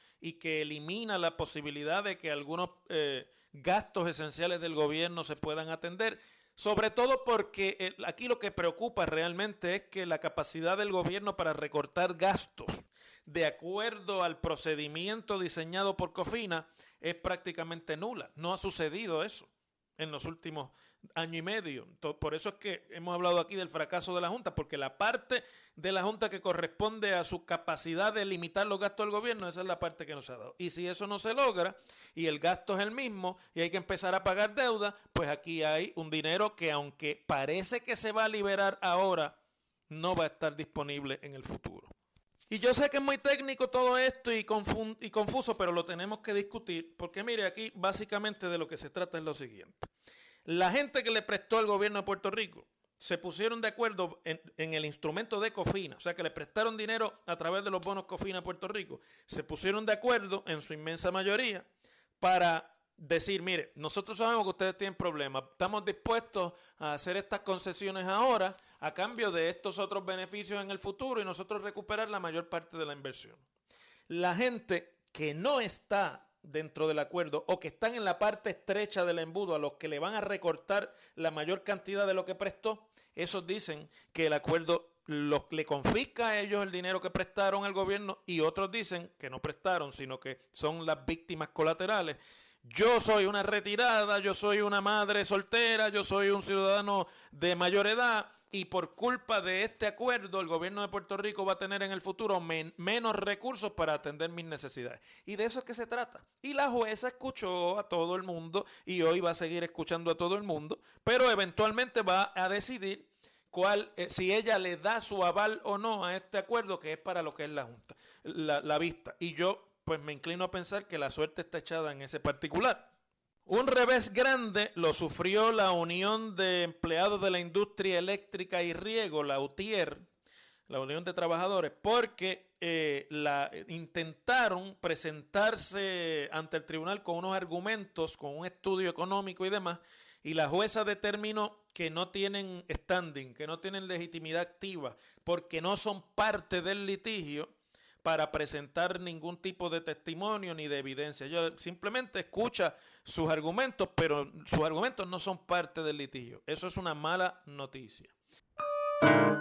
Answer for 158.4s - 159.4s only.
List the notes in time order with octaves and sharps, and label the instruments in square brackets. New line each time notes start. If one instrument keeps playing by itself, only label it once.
[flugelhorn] D5 [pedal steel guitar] D#6
[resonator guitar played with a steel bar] A#2 E4 [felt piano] D3 D#4 F#6 [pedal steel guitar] G#3 A#4 C6